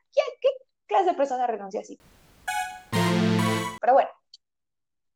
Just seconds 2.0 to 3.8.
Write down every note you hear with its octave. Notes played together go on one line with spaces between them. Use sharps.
F#5 G#5
A2 F3 A3 A#5 C6
B5 C#6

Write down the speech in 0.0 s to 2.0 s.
¿Qué, qué clase de persona renuncia así?